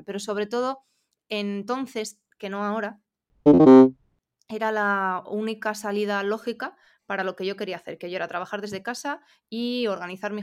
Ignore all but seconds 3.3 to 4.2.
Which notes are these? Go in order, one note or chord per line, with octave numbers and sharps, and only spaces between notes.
D3
F2
D#3
C3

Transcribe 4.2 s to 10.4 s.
era la única salida lógica para lo que yo quería hacer, que yo era trabajar desde casa y organizar mi